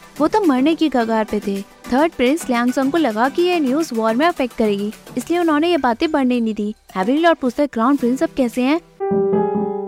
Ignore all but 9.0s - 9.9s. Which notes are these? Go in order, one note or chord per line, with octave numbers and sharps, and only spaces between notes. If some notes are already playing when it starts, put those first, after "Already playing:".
Already playing: G4
G3
G3 G#4
G3